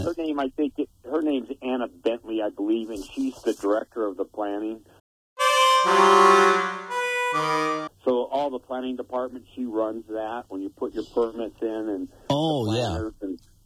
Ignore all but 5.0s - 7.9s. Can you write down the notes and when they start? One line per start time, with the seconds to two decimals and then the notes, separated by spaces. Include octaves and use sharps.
5.40 C5 D5
5.86 F#3 G3 F4
6.90 B4
7.34 D#3 D6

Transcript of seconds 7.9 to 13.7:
So all the planning department, she runs that when you put your permits in and oh yeah, and